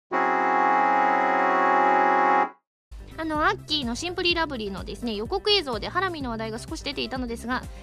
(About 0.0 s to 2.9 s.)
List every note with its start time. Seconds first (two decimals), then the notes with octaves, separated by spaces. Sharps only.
0.12 F#3 C4 C#4 E4 F#4 G#4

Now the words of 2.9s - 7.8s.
あのアッキーのシンプリラブリーのですね予告映像でハラミの話題が少し出ていたのですが